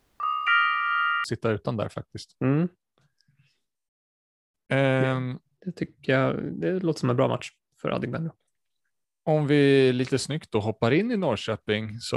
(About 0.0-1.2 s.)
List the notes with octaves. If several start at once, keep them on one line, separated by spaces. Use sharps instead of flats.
D6 D#6
D6 F6 A#6 B6 D7 F7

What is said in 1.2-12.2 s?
sitta utan där faktiskt. Mm. Um, det, det, tycker jag, det låter som en bra match för Adegbenro. Om vi lite snyggt då hoppar in i Norrköping så